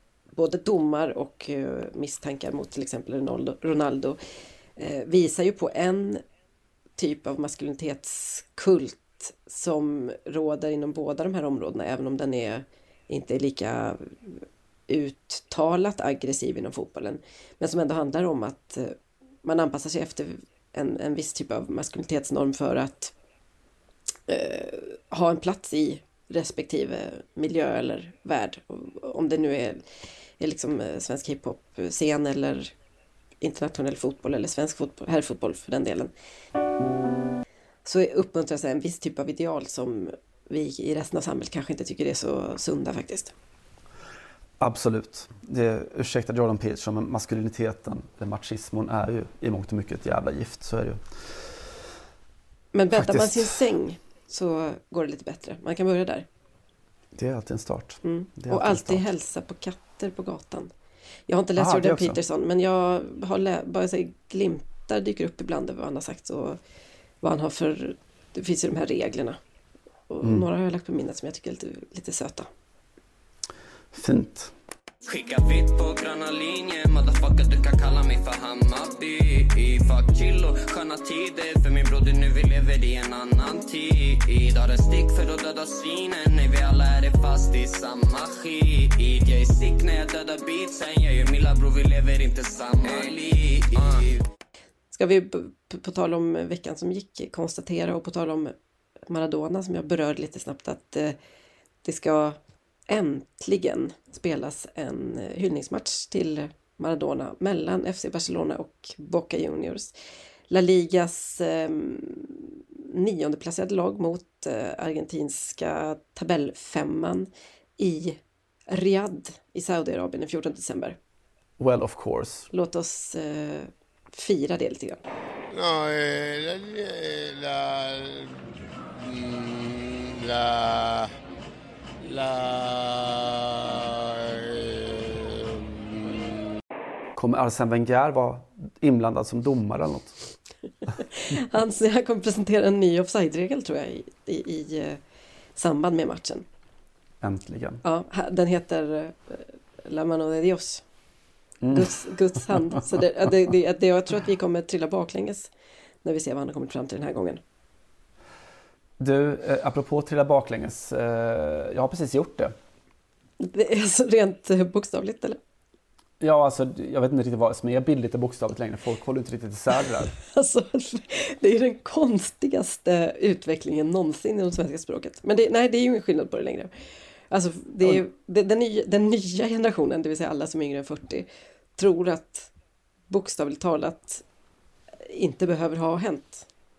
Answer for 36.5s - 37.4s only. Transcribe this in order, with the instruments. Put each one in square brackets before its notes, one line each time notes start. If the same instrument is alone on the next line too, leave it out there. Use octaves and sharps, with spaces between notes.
[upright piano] D4 [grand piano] F#4
[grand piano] C3
B3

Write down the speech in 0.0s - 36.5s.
både domar och eh, misstankar mot till exempel Ronaldo, eh, visar ju på en typ av maskulinitetskult som råder inom båda de här områdena, även om den är inte är lika uttalat aggressiv inom fotbollen. Men som ändå handlar om att eh, man anpassar sig efter en, en viss typ av maskulinitetsnorm för att eh, ha en plats i respektive miljö eller värld. Om det nu är liksom eh, svensk hiphop-scen eller internationell fotboll eller svensk fotboll, herrfotboll för den delen.